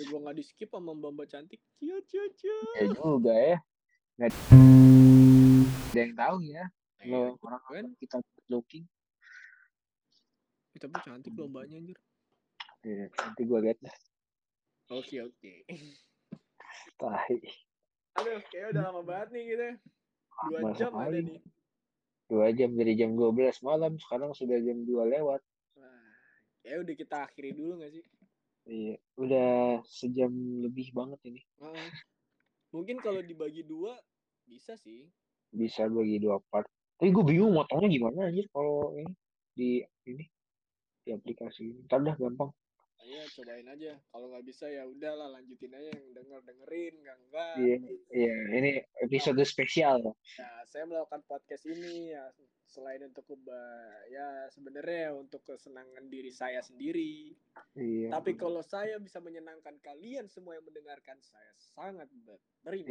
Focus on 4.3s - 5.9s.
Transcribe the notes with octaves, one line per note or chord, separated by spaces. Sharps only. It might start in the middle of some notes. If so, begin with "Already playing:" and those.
C3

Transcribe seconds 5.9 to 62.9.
ada yang tahu ya. Kalau Eh, orang kan? kita looking, Eh, tapi cantik loh mbaknya anjir ya, nanti gue lihat dah. oke oke Tahi. aduh kayak udah lama banget nih kita dua Masa jam ada nih Dua jam dari jam 12 malam, sekarang sudah jam 2 lewat. Wah, ya udah kita akhiri dulu nggak sih Iya, udah sejam lebih banget ini. Mungkin kalau dibagi dua bisa sih. Bisa bagi dua part. Tapi gue bingung motongnya gimana anjir kalau ini di ini di aplikasi ini. Ntar dah gampang. Iya, cobain aja. Kalau nggak bisa ya udahlah lanjutin aja yang denger dengerin, nggak enggak. Iya, iya. Ini episode spesial. Ya, saya melakukan podcast ini ya selain untuk keba- ya sebenarnya untuk kesenangan diri saya sendiri. Iya. Tapi kalau saya bisa menyenangkan kalian semua yang mendengarkan, saya sangat berterima